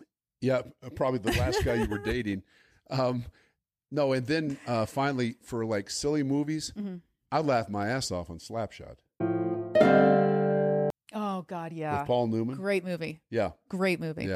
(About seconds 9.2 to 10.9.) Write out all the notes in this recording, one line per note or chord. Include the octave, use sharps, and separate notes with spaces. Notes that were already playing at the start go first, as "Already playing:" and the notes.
Already playing: A2 F3
D#5
D3 G3 C4 F5